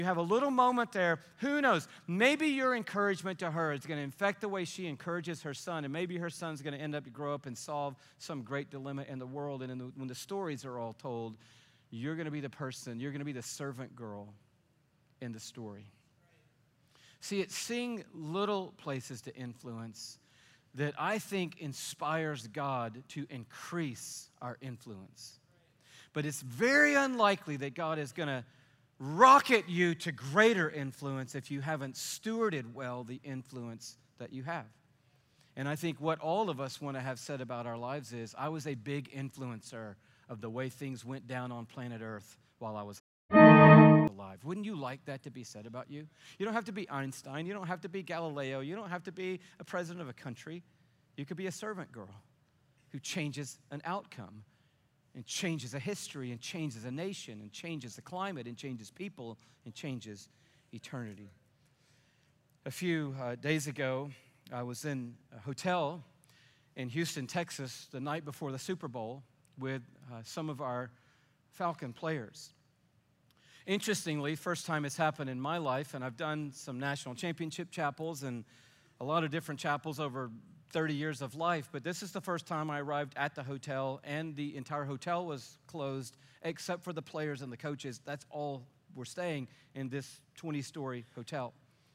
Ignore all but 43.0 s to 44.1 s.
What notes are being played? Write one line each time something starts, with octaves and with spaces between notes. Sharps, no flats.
D#3 A3 D#4 D#5